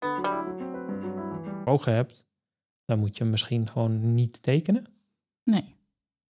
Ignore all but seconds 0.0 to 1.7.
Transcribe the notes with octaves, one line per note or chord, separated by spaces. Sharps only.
D3 B3
F#3
G3
E4
F#3
C4
B4
G2
F#3
E4
E3
G3